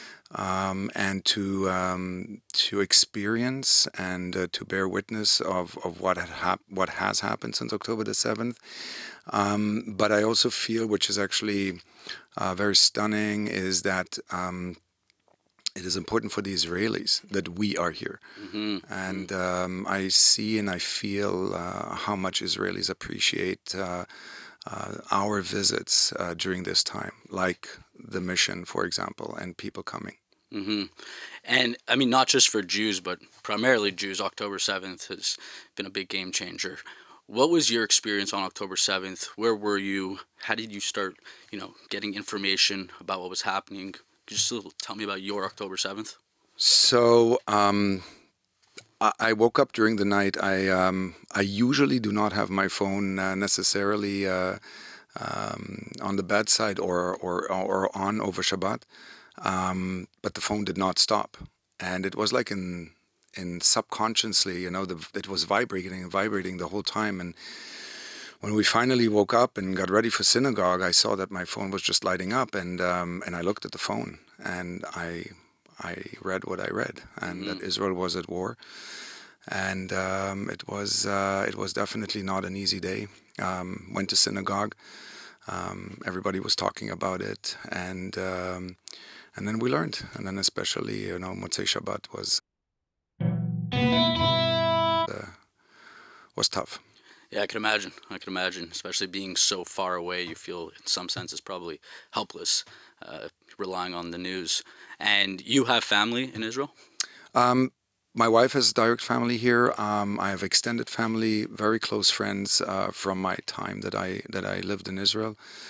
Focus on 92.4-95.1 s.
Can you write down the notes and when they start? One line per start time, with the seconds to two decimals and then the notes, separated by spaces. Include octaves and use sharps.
93.20 A#2 E3 F#3
93.73 E1 B2 A#3 B3
93.92 E4
94.16 G2 B2 E4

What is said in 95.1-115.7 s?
Uh, was tough. Yeah, I can imagine. I can imagine, especially being so far away. You feel, in some senses, probably helpless, uh, relying on the news. And you have family in Israel? Um, my wife has direct family here. Um, I have extended family, very close friends uh, from my time that I that I lived in Israel